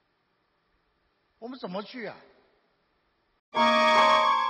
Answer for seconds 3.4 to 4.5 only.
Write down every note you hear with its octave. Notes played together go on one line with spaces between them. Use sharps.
A#3 D#5 C#6 D6 G#6
C5 C#5 A5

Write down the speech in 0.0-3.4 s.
我们怎么去啊？